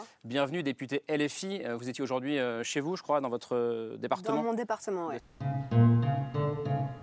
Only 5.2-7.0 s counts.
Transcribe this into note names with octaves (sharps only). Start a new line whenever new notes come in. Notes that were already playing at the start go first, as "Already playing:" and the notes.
C#3
A#2
C#3
D3
C#3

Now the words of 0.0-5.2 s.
Bienvenue, député LFI. Euh, Vous étiez aujourd'hui euh, chez vous, je crois, dans votre euh, département Dans mon département, de oui.